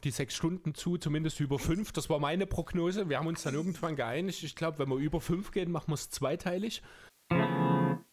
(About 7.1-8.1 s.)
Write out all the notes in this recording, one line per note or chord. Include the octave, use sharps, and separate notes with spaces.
C#3 E3 F3 A3 B3